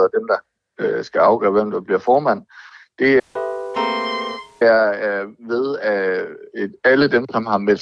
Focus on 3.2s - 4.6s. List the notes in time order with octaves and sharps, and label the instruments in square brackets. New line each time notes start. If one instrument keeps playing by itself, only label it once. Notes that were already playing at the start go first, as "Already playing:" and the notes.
[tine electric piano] G4 B4 [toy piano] A4 E5 C6
[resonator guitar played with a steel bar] A3 A#3 C4 [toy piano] G#4 A5 A#5 [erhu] C6